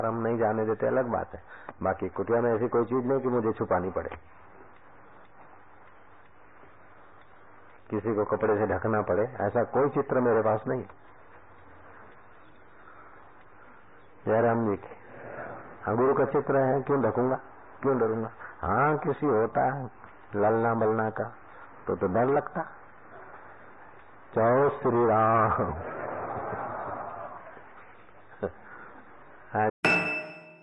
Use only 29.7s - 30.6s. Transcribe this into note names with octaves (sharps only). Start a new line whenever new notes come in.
E7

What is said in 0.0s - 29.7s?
हम नहीं जाने देते, अलग बात है। बाकी कुटिया में ऐसी कोई चीज़ नहीं कि मुझे छुपानी पड़े। किसी को कपड़े से ढकना पड़े, ऐसा कोई चित्र मेरे पास नहीं। जयराम जी के। हाँ गुरु का चित्र है, क्यों ढकूँगा? क्यों डरूँगा? हाँ किसी होता है, ललना बलना का तो तो डर लगता। चौ श्री राम। हाँ